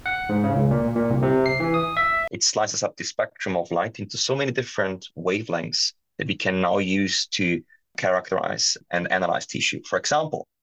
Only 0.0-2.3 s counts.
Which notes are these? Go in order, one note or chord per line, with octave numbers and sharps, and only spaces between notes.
F#5
G#2
C#3
C#2
A#2
A#2
C2
C3
C7
E3
D#6
E5